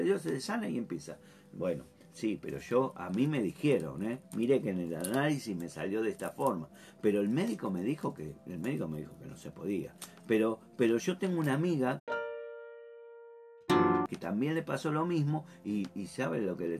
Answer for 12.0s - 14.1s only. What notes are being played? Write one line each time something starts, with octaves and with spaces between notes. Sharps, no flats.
A#4 D5 F6
A#1 F#2 E3 F#3 D4 F4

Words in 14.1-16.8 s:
que también le pasó lo mismo y, y sabe lo que le